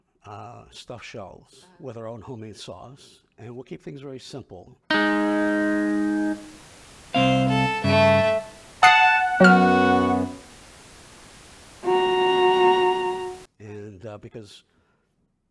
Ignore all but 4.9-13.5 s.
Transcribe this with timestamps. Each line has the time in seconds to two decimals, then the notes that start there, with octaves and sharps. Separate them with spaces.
4.91 G#3 D#4
7.15 C2 C4 C5 F5
7.49 A4
7.84 G2 C#3 A3 E5
8.83 F#5 A5 D#6 C7 D7
9.41 F#2 F#3 B3 F#4 F6
11.85 F#4 A#5